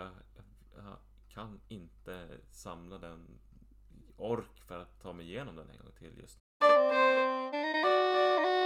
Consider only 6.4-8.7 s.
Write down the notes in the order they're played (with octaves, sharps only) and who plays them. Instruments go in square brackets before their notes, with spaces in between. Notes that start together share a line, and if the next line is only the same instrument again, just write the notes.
[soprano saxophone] D4 [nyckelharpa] D5
[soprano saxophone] C4
[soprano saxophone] C4 [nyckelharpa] C5
[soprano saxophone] D4
D#4
D#4
[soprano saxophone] F#4 [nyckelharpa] D5
[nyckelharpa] D5
[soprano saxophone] D#4
F#4